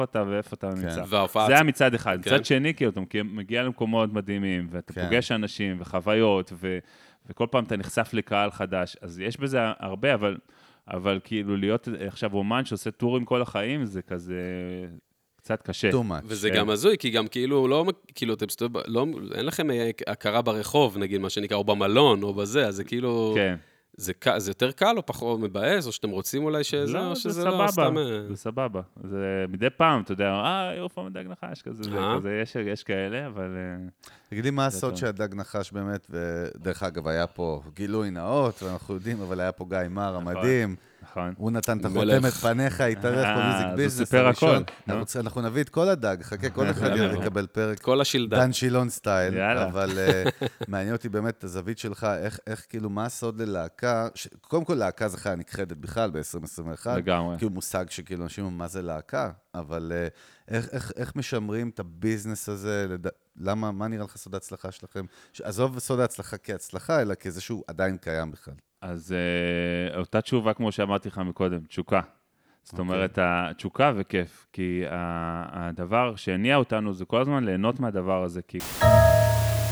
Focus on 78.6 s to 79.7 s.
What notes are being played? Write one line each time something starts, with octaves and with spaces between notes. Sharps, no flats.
D#2 A2 D#5 E5 A#5 G#6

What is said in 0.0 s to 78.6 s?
אתה ואיפה אתה נמצא. וההופעה זה היה מצד אחד. כן. מצד שני, כאילו, אתה מגיע למקומות מדהימים, ואתה כן. פוגש אנשים וחוויות, ו, וכל פעם אתה נחשף לקהל חדש, אז יש בזה הרבה, אבל, אבל כאילו להיות עכשיו אומן שעושה טורים כל החיים, זה כזה קצת קשה. too much. וזה כן. גם הזוי, כי גם כאילו, לא, כאילו, אתם סתם, לא, אין לכם אה, הכרה ברחוב, נגיד, מה שנקרא, או במלון, או בזה, אז זה כאילו, כן. זה, ק- זה יותר קל או פחות מבאס, או שאתם רוצים אולי שזה, לא, או זה שזה לא סבבה, סתם... אה, זה סבבה. זה מדי פעם, אתה יודע, אה, יופי מדג נחש, כזה, זה, אה. כזה, יש, יש כאלה, אבל... אה, תגיד לי, מה הסוד. שהדג נחש באמת, ודרך אגב, היה פה גילוי נאות, ואנחנו יודעים, אבל היה פה גיא מר המדהים. נכון. הוא נתן את. החותמת פניך, התארח אה, במיוזיק אז הוא ביזנס סיפר הראשון. הכל, אנחנו נביא את כל הדג, חכה, כל אחד יאללה. יקבל פרק. כל השלדה. דן שילון סטייל, יאללה. אבל אה, מעניין אותי באמת את הזווית שלך, איך, איך כאילו, מה הסוד ללהקה, ש... קודם כל להקה זה חיה נכחדת בכלל ב-2021. לגמרי. כאילו מושג שכאילו אנשים אומרים, מה זה להקה? אבל אה, איך, איך, איך משמרים את הביזנס הזה? לד... למה, מה נראה לך סוד ההצלחה שלכם? ש... עזוב סוד ההצלחה כהצלחה, אלא כזה שהוא עדיין קיים בכלל. אז אה, אותה תשובה, כמו שאמרתי לך מקודם, תשוקה. זאת אומרת, התשוקה וכיף, כי הדבר שהניע אותנו זה כל הזמן ליהנות מהדבר הזה, כי